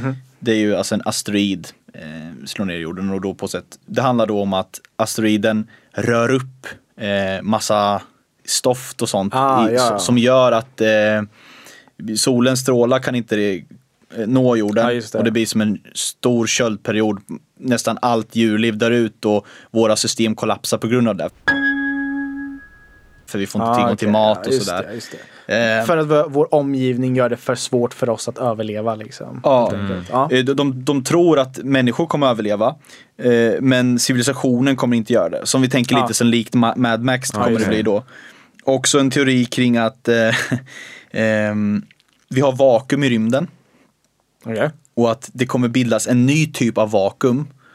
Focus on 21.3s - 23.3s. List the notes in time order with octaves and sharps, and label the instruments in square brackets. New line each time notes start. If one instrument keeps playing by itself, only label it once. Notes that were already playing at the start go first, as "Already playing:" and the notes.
[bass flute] C#4 [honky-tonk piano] G#6